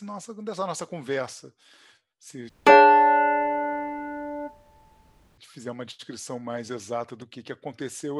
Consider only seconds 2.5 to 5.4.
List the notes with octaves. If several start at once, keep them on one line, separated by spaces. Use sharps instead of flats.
D4 G#4 C#5 F5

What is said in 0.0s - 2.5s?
nossa, dessa nossa conversa. Se